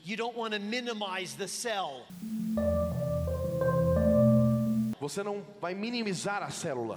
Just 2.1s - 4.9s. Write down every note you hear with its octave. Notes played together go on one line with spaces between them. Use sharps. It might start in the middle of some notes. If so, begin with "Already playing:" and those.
Already playing: F3
A3
F3
E2 D5
E3
C3 D5
E2
C3 C5
E3
C3 C5
E2
A3 D5
B2
A3
A3
A3